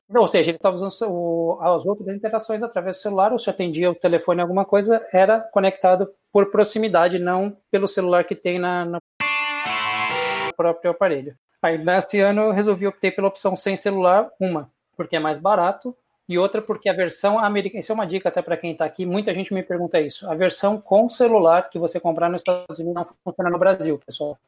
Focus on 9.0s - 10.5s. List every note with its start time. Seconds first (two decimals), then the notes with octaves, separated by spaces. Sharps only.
9.21 D4 C#6 C7
9.65 A3 E4 F#5 C6
10.10 E4 G4 A#4 B4